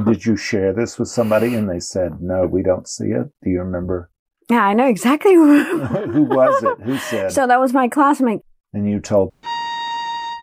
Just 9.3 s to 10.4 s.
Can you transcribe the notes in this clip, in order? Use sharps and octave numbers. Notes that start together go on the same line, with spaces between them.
A#5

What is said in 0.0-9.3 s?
did you share this with somebody and they said, no, we don't see it? Do you remember? yeah, I know exactly Who who was it? Who said? So that was my classmate. And you told